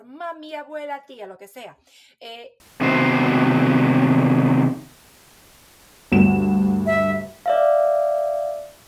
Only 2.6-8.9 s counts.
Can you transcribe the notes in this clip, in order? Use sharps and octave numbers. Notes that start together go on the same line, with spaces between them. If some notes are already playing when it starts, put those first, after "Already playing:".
C3 D#3 B3 F#4 C5
D2 G2 E7
E5
D5 E5 F5